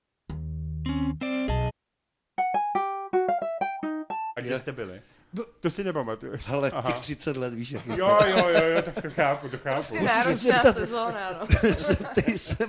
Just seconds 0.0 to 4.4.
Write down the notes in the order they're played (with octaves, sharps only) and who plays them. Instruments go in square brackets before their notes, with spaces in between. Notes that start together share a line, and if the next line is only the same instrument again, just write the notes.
[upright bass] D#2
[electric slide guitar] C4 C#4
C4 C5 D5
[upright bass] B1 [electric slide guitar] G#4 D#5 A5
[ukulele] F#5
G#5
G4
F#4
F5
E5
G5
D#4
A5